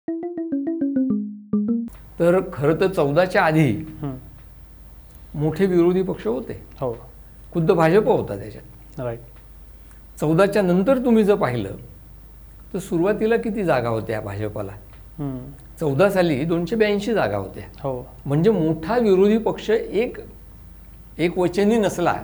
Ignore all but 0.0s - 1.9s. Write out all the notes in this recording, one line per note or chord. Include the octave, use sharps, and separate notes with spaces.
E4
F4
E4
C#4
E4
C#4
C4
G#3
G#3
A#3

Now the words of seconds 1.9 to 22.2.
तर खरं तर चौदाच्या आधी. मोठे विरोधी पक्ष होते. हो. खुद्द भाजप होता त्याच्यात. राईट चौदाच्या नंतर तुम्ही जर पाहिलं तर सुरुवातीला किती जागा होत्या भाजपला. चौदा साली दोनशे ब्याऐंशी जागा होत्या. हो. म्हणजे मोठा विरोधी पक्ष एक एक वचनी नसला.